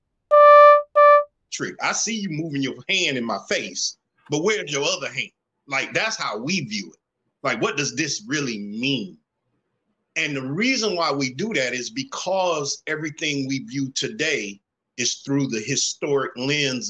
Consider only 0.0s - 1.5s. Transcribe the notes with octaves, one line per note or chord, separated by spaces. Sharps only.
D5
D5